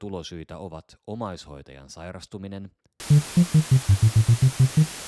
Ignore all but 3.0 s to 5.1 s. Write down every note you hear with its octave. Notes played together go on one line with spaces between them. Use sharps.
D3
F3
D#3
C3
G2
A2
A2
A#2
C3
C3
D#3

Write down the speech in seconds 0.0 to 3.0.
tulosyitä ovat omaishoitajan sairastuminen,